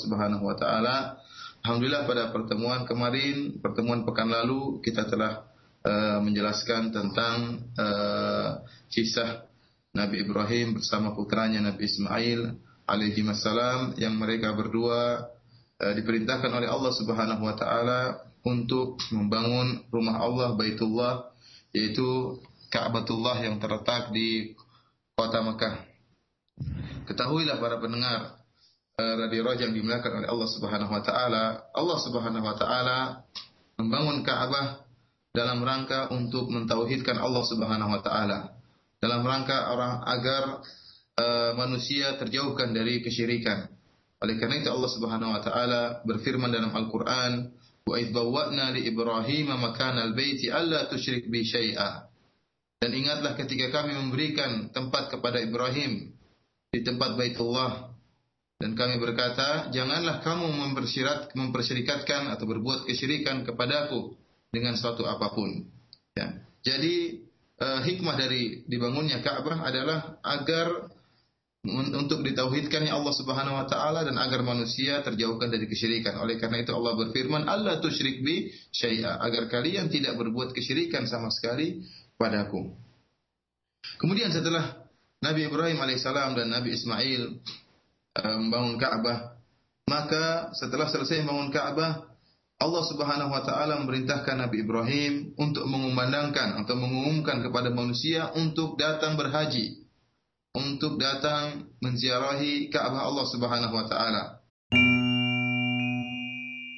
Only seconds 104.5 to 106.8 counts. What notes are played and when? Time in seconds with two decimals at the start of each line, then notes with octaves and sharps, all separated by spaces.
104.72 B2 D7 F7
105.80 D#7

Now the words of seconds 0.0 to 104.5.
Subhanahu wa taala Alhamdulillah pada pertemuan kemarin pertemuan pekan lalu kita telah uh, menjelaskan tentang uh, kisah Nabi Ibrahim bersama putranya Nabi Ismail alaihi wassalam yang mereka berdua uh, diperintahkan oleh Allah Subhanahu wa taala untuk membangun rumah Allah Baitullah yaitu Ka'batullah yang terletak di kota Mekah. Ketahuilah para pendengar uh, Radio Raja yang dimuliakan oleh Allah Subhanahu wa taala, Allah Subhanahu wa taala membangun Ka'bah dalam rangka untuk mentauhidkan Allah Subhanahu wa taala. Dalam rangka orang agar uh, manusia terjauhkan dari kesyirikan. Oleh karena itu Allah Subhanahu wa taala berfirman dalam Al-Qur'an, "Wa idh bawwa'na li Ibrahim makana al-baiti alla tusyrik bi syai'a." Dan ingatlah ketika kami memberikan tempat kepada Ibrahim di tempat Baitullah dan kami berkata, "Janganlah kamu mempersyirat mempersyirikatkan atau berbuat kesyirikan kepadaku dengan suatu apa pun." Ya. Jadi uh, hikmah dari dibangunnya Ka'bah adalah agar untuk ditauhidkannya Allah Subhanahu wa taala dan agar manusia terjauhkan dari kesyirikan. Oleh karena itu Allah berfirman, "Allah tusyrik bi syai'a," agar kalian tidak berbuat kesyirikan sama sekali padaku. Kemudian setelah Nabi Ibrahim alaihissalam dan Nabi Ismail uh, membangun Ka'bah, maka setelah selesai membangun Ka'bah, Allah Subhanahu wa taala memerintahkan Nabi Ibrahim untuk mengumandangkan atau mengumumkan kepada manusia untuk datang berhaji untuk datang menziarahi Ka'bah Allah Subhanahu wa taala.